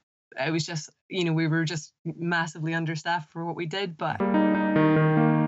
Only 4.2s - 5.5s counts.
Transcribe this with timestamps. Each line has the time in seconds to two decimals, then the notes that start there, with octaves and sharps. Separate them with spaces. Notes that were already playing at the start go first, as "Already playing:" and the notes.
Already playing: G3 A#3 G#4
4.34 D#4
4.55 D#4
4.76 D#3
4.96 D#3
5.17 A#3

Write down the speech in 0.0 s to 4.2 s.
It was just, you know, we were just massively understaffed for what we did, but